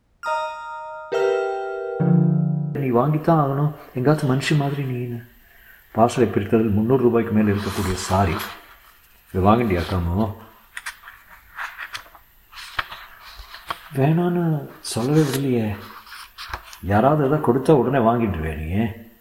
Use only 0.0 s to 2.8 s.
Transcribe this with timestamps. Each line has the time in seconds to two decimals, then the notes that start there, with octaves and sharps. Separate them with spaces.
0.23 D#5 A#5 D#6 F6
1.12 G4 A#4 B4 E5 G5 F6
2.00 D3 F3